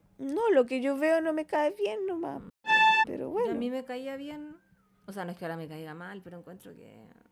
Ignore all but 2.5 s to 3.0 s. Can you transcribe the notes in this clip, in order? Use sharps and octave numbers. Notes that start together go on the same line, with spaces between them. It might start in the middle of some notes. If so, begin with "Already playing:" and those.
A5